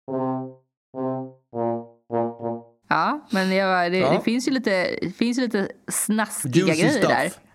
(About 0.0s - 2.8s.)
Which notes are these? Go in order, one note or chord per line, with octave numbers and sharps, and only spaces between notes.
C3
C3
A#2
A#2
A#2